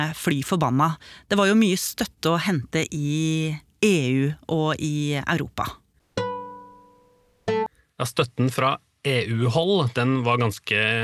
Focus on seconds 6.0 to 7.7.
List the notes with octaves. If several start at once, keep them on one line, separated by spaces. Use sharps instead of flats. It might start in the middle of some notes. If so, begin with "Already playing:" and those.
B4
A3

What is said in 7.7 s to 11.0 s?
Ja, støtten fra EU-hold den var ganske